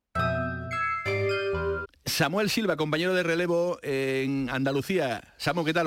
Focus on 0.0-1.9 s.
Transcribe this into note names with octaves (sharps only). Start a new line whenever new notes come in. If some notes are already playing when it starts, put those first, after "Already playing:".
F2 B2 E5 D#6 G6
E6 G#6 C7 C#7
G#2 G4 D5 D#5 D6
F6 G6 D#7
E2 B4 C5